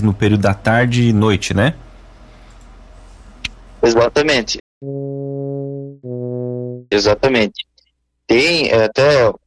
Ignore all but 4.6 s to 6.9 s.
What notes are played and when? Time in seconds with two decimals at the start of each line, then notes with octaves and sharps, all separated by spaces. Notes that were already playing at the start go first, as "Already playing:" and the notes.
4.82 C#3
6.04 B2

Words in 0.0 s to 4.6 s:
no período da tarde e noite, né? Exatamente,